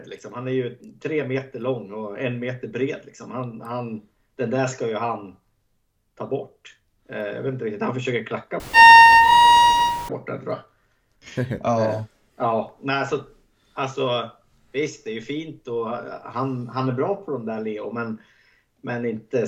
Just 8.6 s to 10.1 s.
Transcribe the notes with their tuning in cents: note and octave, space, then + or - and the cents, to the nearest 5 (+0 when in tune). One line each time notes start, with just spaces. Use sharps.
A#5 -25
A#5 +35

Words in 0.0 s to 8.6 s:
liksom. Han är ju tre meter lång och en meter bred liksom. Han, han, den där ska ju han ta bort. Jag vet inte riktigt, han försöker klacka